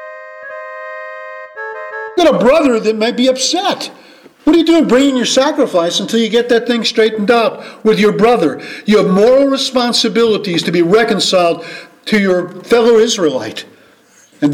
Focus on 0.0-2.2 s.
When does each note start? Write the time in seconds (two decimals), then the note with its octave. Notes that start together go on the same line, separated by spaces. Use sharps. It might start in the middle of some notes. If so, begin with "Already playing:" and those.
Already playing: C5 D#5
0.42 C#5
0.49 C5 D#5
1.56 A4 C#5
1.74 C5 D#5
1.91 A4 C#5